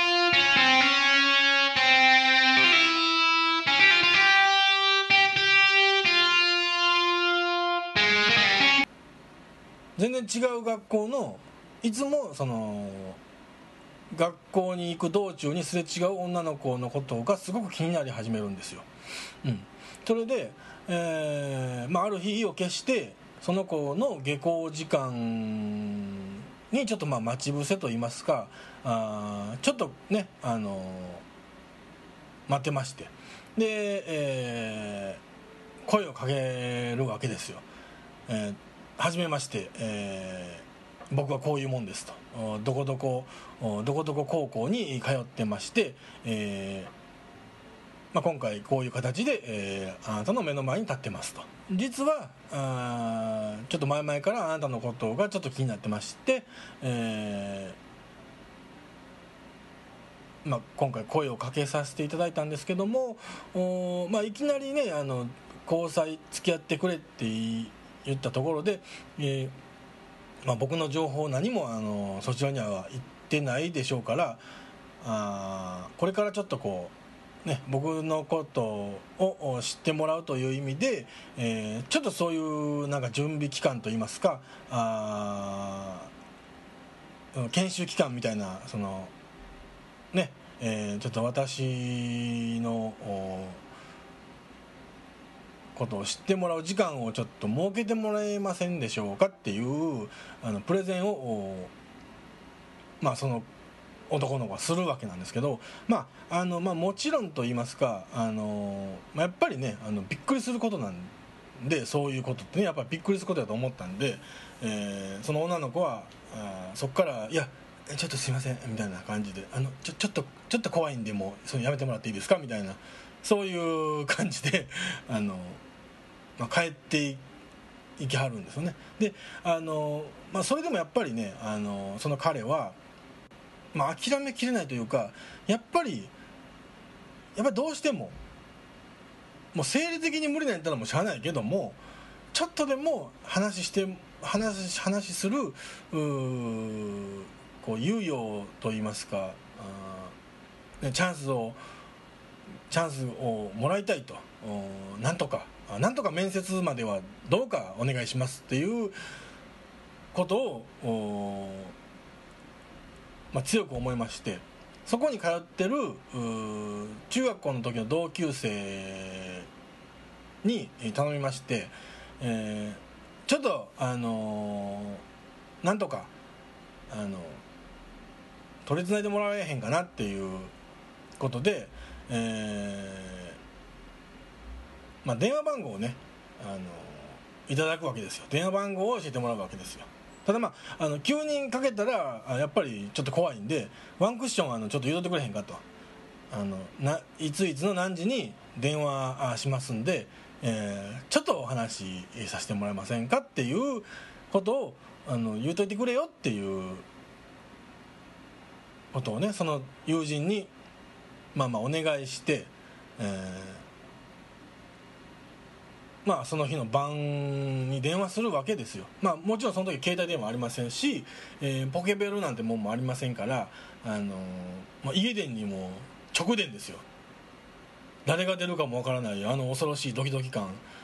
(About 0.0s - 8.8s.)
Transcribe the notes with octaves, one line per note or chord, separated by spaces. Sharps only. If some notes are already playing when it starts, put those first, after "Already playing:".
Already playing: F4
C#4
C4
C#4
C4
G4
F4
E4
C#4
G4
F4
F4
G4
G4
G4
F4
G#3
A#3
G#3
G3
C#4